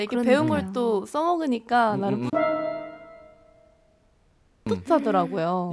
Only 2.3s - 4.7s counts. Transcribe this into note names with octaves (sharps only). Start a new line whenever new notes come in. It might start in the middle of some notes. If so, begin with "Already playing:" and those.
D#4 E5 F5